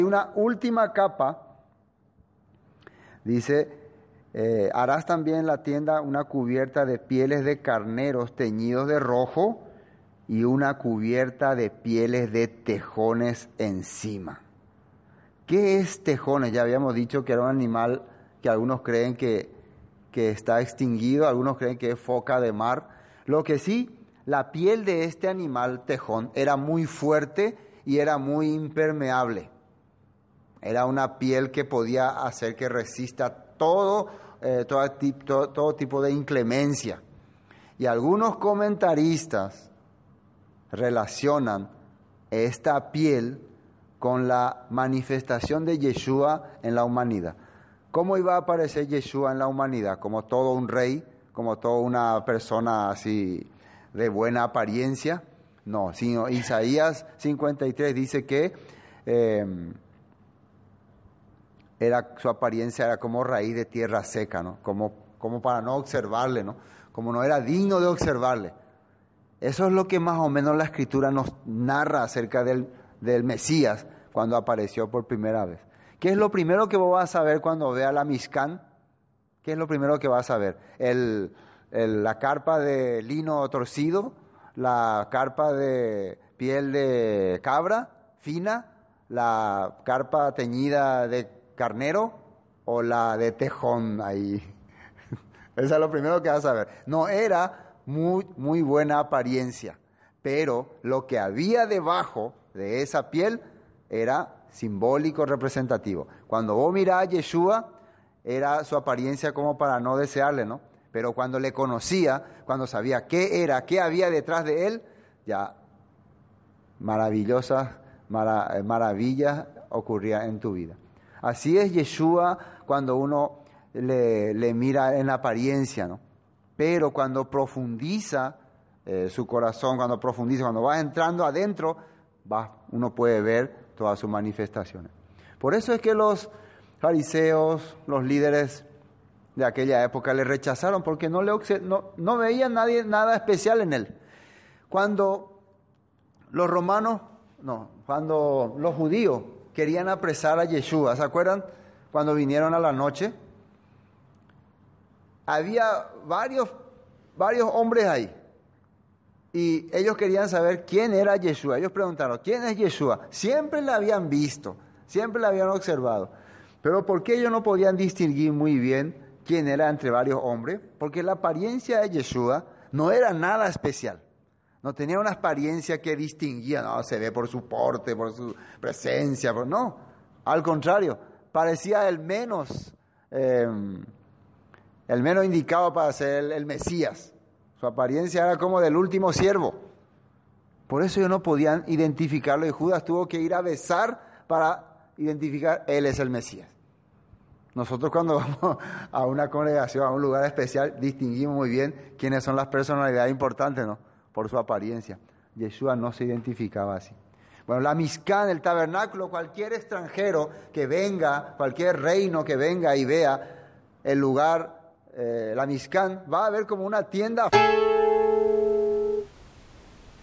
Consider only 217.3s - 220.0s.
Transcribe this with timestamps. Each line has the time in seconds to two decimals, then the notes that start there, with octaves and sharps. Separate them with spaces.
217.33 A3 G#4 A4